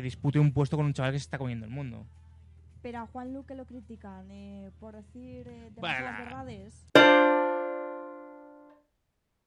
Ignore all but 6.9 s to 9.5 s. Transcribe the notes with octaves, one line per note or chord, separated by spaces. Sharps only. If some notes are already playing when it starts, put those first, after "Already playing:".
D4 F4 C5 D5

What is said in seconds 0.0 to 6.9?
dispute un puesto con un chaval que se está comiendo el mundo. Pero a Juan Luque lo critican eh, por decir eh, Bueno, verdades.